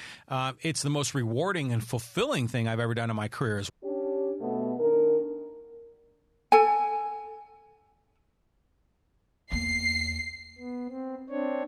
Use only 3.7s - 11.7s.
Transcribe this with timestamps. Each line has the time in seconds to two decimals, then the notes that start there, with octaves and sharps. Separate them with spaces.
3.83 C#4 D4 G4
4.40 B2 A3 B3
4.79 D#3 D4 A#4
6.52 A4 G#5
9.52 E2 A#3 C7
10.58 B3
10.89 C4
11.30 C4 D4 C#5